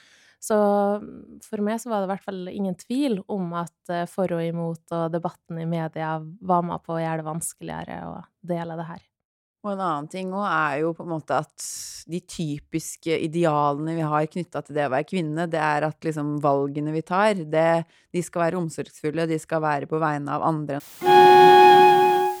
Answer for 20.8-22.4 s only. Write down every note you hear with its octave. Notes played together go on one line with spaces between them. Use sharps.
F#4 G#5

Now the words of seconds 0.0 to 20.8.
Så mm, for meg så var det i hvert fall ingen tvil om at eh, for og imot og debatten i media var med på å gjøre det vanskeligere å dele det her. Og en annen ting òg er jo på en måte at de typiske idealene vi har knytta til det å være kvinne, det er at liksom valgene vi tar, det, de skal være omsorgsfulle, de skal være på vegne av andre